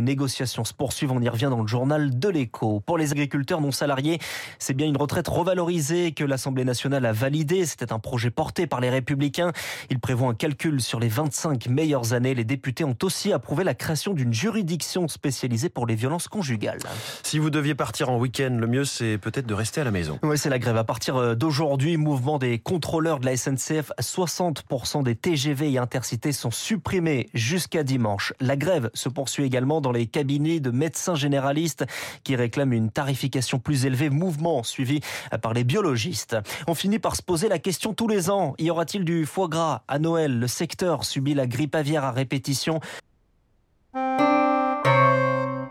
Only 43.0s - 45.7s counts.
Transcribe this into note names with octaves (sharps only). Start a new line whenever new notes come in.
C4
D4
C3 C4 C5 C#5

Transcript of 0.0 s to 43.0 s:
négociations se poursuivent. On y revient dans le journal de l'écho. Pour les agriculteurs non salariés, c'est bien une retraite revalorisée que l'Assemblée nationale a validée. C'était un projet porté par les Républicains. Il prévoit un calcul sur les 25 meilleures années. Les députés ont aussi approuvé la création d'une juridiction spécialisée pour les violences conjugales. Si vous deviez partir en week-end, le mieux c'est peut-être de rester à la maison. Oui, c'est la grève. À partir d'aujourd'hui, mouvement des contrôleurs de la SNCF, 60% des TGV et intercités sont supprimés jusqu'à dimanche. La grève se poursuit également dans les cabinets de médecins généralistes qui réclament une tarification plus élevée. Mouvement suivi par les biologistes. On finit par se poser la question tous les ans. Y aura-t-il du foie gras à Noël? Le secteur subit la grippe aviaire à répétition.